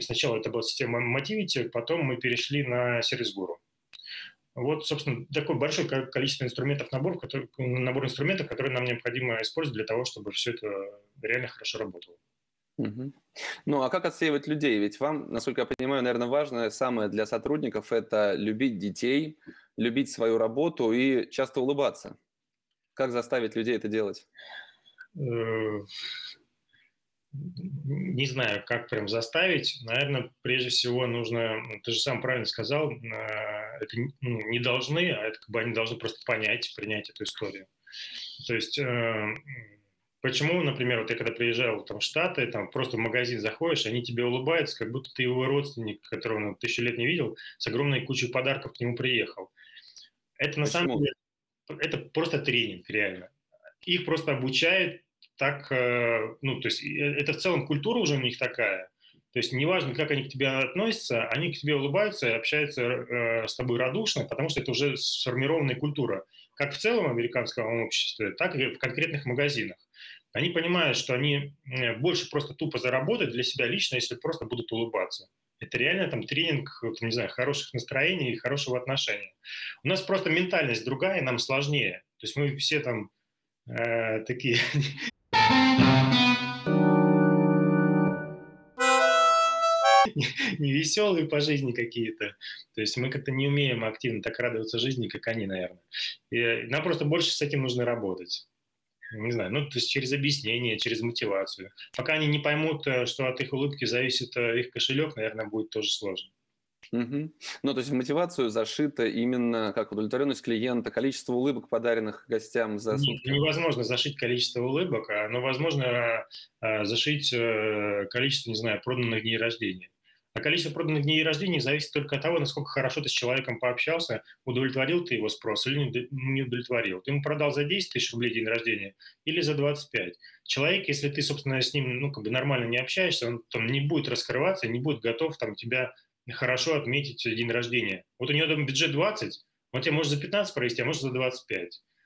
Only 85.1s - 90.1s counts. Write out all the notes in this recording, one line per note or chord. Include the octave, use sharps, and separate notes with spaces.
A#4 A5
C4
B1 C3
B3
D#3 F#3 D4
C4 B4
E5
E5
C#5 G5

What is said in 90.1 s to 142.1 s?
невеселые по жизни какие-то. То есть мы как-то не умеем активно так радоваться жизни, как они, наверное. И нам просто больше с этим нужно работать. не знаю, ну, то есть через объяснение, через мотивацию. Пока они не поймут, э, что от их улыбки зависит э, их кошелек, наверное, будет тоже сложно. Угу. Ну, то есть в мотивацию зашита именно как удовлетворенность клиента, количество улыбок, подаренных гостям за сутки? Нет, невозможно зашить количество улыбок, а, но возможно а, зашить э, количество, не знаю, проданных дней рождения. А количество проданных дней рождения зависит только от того, насколько хорошо ты с человеком пообщался, удовлетворил ты его спрос или не удовлетворил. Ты ему продал за 10 тысяч рублей день рождения или за 25. Человек, если ты, собственно, с ним ну, как бы нормально не общаешься, он там не будет раскрываться, не будет готов там, тебя хорошо отметить день рождения. Вот у него там бюджет 20, он тебе может за 15 провести, а может за 25.